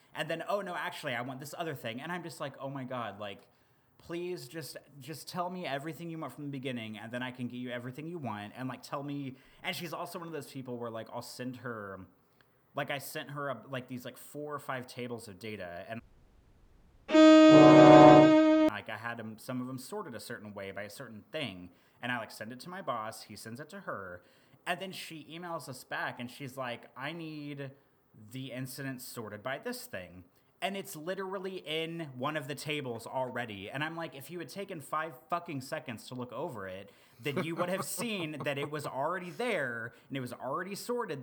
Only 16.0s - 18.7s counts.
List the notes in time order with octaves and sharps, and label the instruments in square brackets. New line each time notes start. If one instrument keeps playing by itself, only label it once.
[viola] D#4
[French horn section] F#2 B2 D3